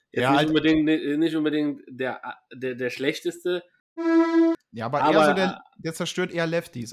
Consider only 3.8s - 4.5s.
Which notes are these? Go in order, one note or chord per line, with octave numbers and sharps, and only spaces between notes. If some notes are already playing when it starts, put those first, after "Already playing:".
E4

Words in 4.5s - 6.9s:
Ja, aber, Aber- eher so der, der zerstört eher Lefties.